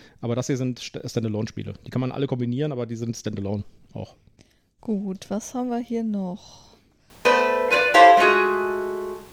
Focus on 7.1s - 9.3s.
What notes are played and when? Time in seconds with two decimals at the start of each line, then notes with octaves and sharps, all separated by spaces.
7.25 A3 B3 B4 C5 D5
7.70 F4 B4 C#5 D5
7.94 E4 G4 A4 C5 C#5 F5
8.17 G#3 A3 F4 F#4 G#4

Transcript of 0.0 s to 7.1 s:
Aber das hier sind St- Standalone-Spiele. Die kann man alle kombinieren, aber die sind Standalone auch. Gut, was haben wir hier noch?